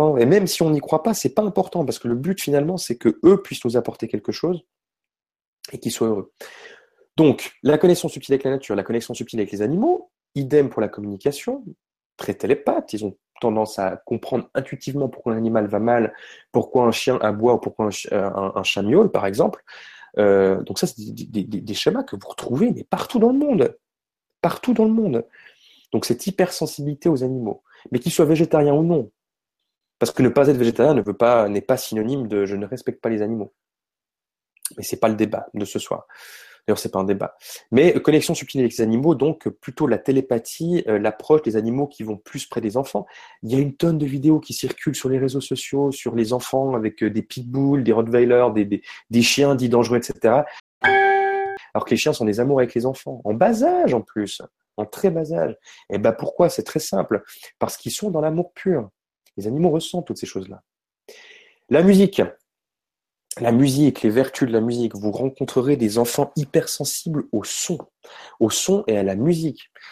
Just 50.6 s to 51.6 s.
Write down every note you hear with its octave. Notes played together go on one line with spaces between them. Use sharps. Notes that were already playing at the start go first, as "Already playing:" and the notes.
G4 G6 G#6 C#7